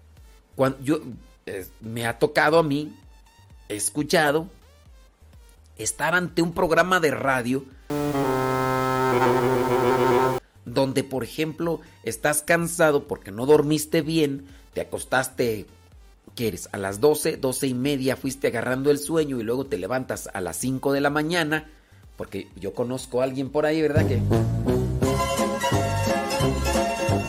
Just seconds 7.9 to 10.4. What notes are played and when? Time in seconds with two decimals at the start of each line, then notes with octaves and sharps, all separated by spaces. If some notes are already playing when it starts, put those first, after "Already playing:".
Already playing: D3
8.13 C#3
8.23 C3
9.13 B2
9.20 C3
9.26 B2
9.33 C3
9.41 B2
9.48 C3
9.55 B2
9.63 C3
9.69 B2
9.77 C3
9.83 B2
9.90 C3
9.97 B2
10.04 C3
10.11 B2
10.19 C3